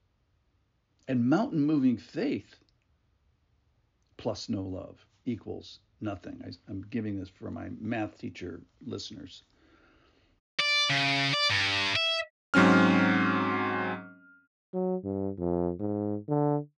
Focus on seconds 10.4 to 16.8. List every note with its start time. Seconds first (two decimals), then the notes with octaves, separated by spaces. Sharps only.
10.59 D5
10.90 C#3
11.33 D5
11.50 G2
11.96 E5
12.54 G#2 F#3 C4 C#4 F6
14.74 F#3
15.04 G2
15.38 F2
15.80 G#2
16.28 D3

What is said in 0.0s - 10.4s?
And mountain moving faith plus no love equals nothing. I, am giving this for my math teacher listeners.